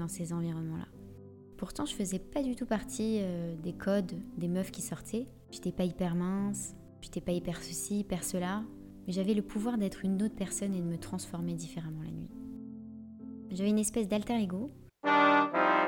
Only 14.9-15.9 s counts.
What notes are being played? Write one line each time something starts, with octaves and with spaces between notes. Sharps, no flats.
D#3 G3 D4
F3 G3 C4 D#4 E4